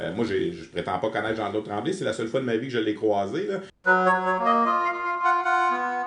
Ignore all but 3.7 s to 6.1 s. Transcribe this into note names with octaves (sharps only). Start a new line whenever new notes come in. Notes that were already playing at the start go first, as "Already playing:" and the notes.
F#3 B4
C#5
F#3
C#5
A#3
D#5
F4 D#5
F5
F4
F5
F4
F#5
F4 F#5
B3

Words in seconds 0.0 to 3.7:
Euh, moi, je prétends pas connaître Jean-Claude Tremblay. C'est la seule fois de ma vie que je l'ai croisé.